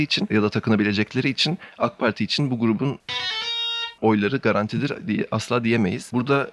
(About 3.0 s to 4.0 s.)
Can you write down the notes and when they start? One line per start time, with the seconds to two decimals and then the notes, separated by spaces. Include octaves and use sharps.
3.09 B3
3.20 F#4
3.31 A4
3.42 A#4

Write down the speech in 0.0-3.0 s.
için ya da takınabilecekleri için AK Parti için bu grubun